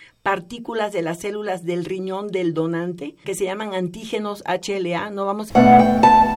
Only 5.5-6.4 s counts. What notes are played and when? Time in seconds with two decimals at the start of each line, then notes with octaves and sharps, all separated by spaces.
5.55 B2 A3 D4 F#5
5.79 G5
6.03 A5